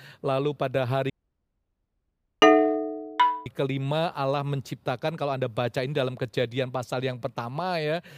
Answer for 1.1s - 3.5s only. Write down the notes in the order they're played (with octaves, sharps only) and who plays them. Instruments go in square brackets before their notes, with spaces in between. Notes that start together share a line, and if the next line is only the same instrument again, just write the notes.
[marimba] D#4 [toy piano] A4 E5 F#5
[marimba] B5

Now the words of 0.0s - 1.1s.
Lalu pada hari